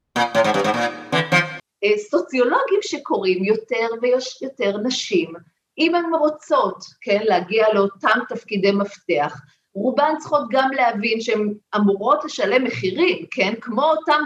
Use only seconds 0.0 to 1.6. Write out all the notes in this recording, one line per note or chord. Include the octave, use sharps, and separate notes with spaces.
A#2
A2
G#2
G2
G#2
A#2
D3 E3
D#3 F3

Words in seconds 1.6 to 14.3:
אה, סוציולוגיים שקורים, יותר ויש יותר נשים, אם הן רוצות, כן, להגיע לאותם תפקידי מפתח, רובן צריכות גם להבין שהן אמורות לשלם מחירים, כן, כמו אותם